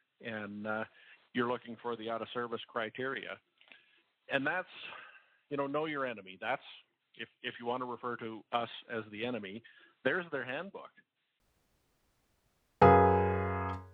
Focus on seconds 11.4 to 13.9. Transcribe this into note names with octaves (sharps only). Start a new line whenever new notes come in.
F#2 G#4 B4 F5 G#5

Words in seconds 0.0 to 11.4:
and uh, you're looking for the out of service criteria. And that's, you know, know your enemy. That's if if you want to refer to us as the enemy, there's their handbook.